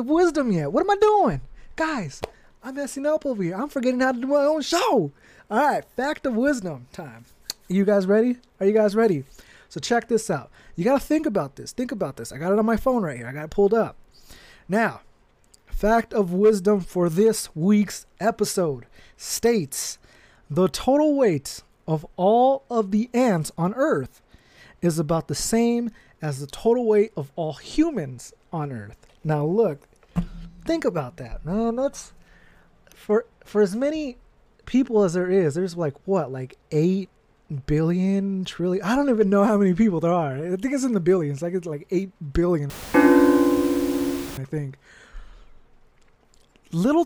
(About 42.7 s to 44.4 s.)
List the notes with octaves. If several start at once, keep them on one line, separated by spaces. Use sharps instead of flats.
C#4 D4 F4 B4 C5